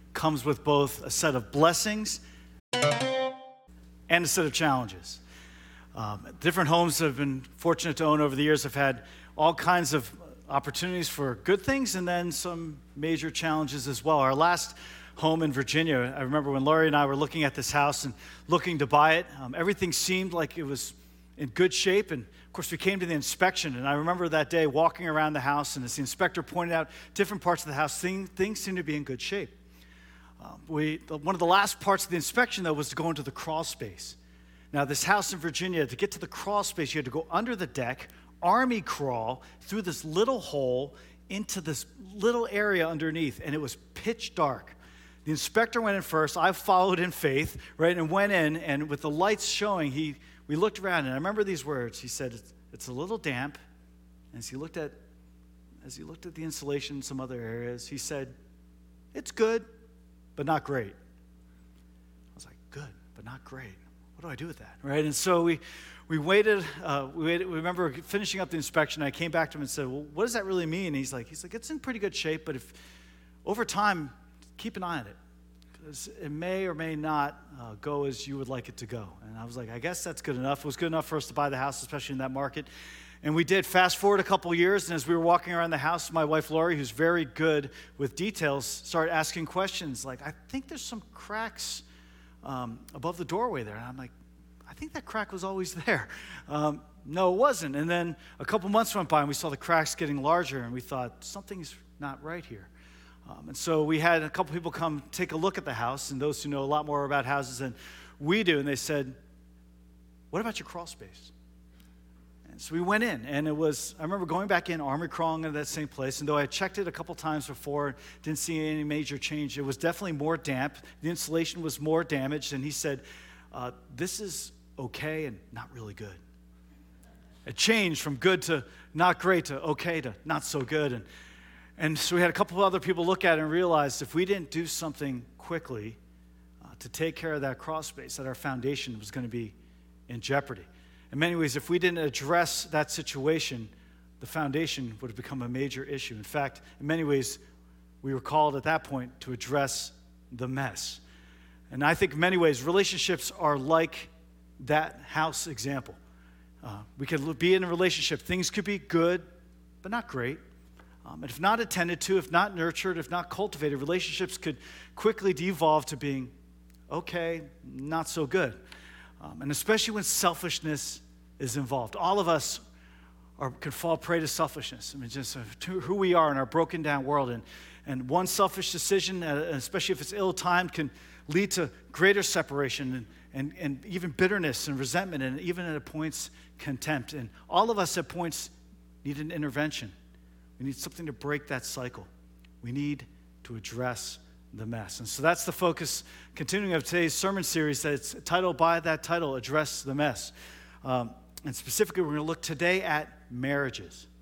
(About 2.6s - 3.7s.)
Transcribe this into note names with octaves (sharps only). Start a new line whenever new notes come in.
B3
D3
A#3
C4